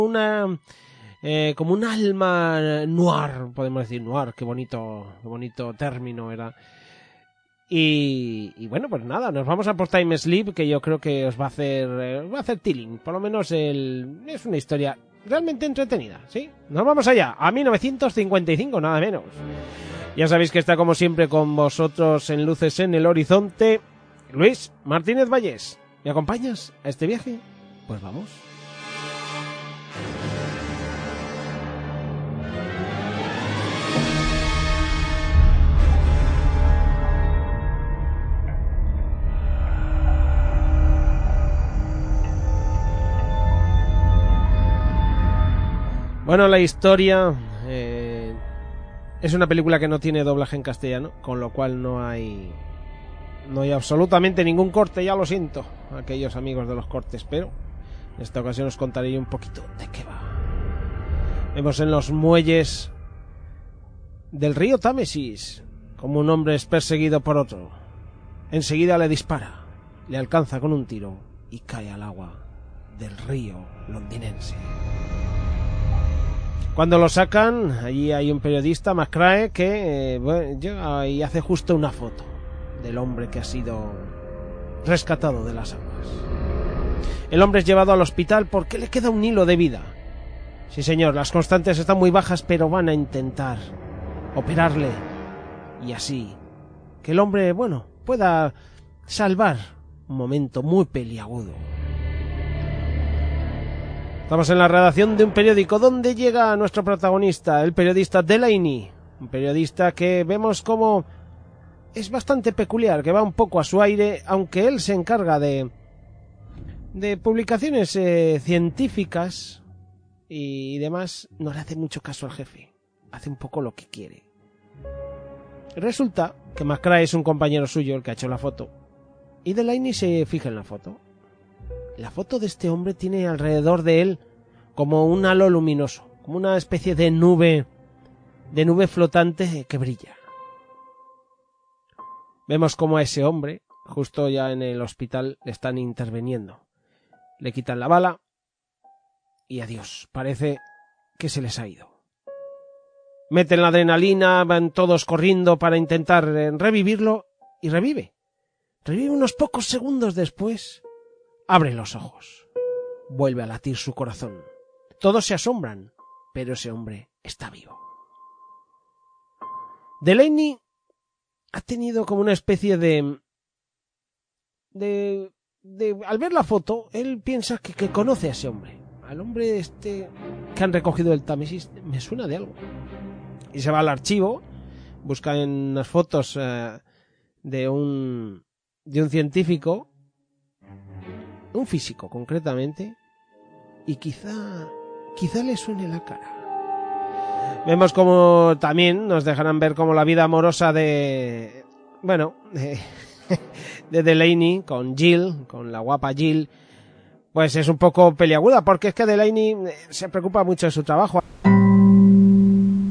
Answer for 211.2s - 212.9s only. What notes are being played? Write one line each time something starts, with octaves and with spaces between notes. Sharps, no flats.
A2 G3 C4 B5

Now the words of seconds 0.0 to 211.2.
una, eh, como un alma noir, podemos decir noir, qué bonito, qué bonito término era. Y, bueno, pues nada, nos vamos a por Time Sleep, que yo creo que os va a hacer, eh, va a hacer tilling. Por lo menos el, es una historia realmente entretenida, ¿sí? Nos vamos allá, a 1955, nada menos. Ya sabéis que está como siempre con vosotros en Luces en el Horizonte. Luis Martínez Valles, ¿me acompañas a este viaje? Pues vamos. Bueno, la historia eh, es una película que no tiene doblaje en castellano, con lo cual no hay no hay absolutamente ningún corte, ya lo siento, aquellos amigos de los cortes, pero en esta ocasión os contaré un poquito de qué va. Vemos en los muelles del río Támesis como un hombre es perseguido por otro. Enseguida le dispara, le alcanza con un tiro y cae al agua del río londinense. Cuando lo sacan, allí hay un periodista, McCrae, que eh, y hace justo una foto del hombre que ha sido rescatado de las aguas. El hombre es llevado al hospital porque le queda un hilo de vida. Sí, señor, las constantes están muy bajas, pero van a intentar operarle y así que el hombre, bueno, pueda salvar un momento muy peliagudo. Estamos en la redacción de un periódico donde llega nuestro protagonista, el periodista Delaney, un periodista que vemos como es bastante peculiar, que va un poco a su aire, aunque él se encarga de de publicaciones eh, científicas y demás, no le hace mucho caso al jefe, hace un poco lo que quiere. Resulta que McCrae es un compañero suyo el que ha hecho la foto. Y Delaney se fija en la foto la foto de este hombre tiene alrededor de él como un halo luminoso, como una especie de nube, de nube flotante que brilla. Vemos como a ese hombre, justo ya en el hospital, le están interviniendo. Le quitan la bala y adiós, parece que se les ha ido. Meten la adrenalina, van todos corriendo para intentar revivirlo y revive. Revive unos pocos segundos después Abre los ojos. Vuelve a latir su corazón. Todos se asombran, pero ese hombre está vivo. Delaney ha tenido como una especie de... de... de... al ver la foto, él piensa que, que conoce a ese hombre. Al hombre este que han recogido del Támesis me suena de algo. Y se va al archivo, busca en las fotos eh, de un de un científico un físico concretamente, y quizá, quizá le suene la cara. Vemos como también nos dejarán ver como la vida amorosa de, bueno, de, de Delaney con Jill, con la guapa Jill, pues es un poco peliaguda, porque es que Delaney se preocupa mucho de su trabajo,